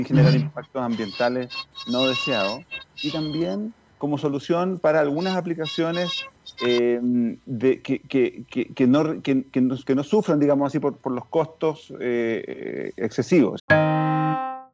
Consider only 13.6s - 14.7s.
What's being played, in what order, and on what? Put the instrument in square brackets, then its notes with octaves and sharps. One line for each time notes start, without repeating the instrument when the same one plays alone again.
[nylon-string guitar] D#3 [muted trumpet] C4 [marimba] D#5 G#6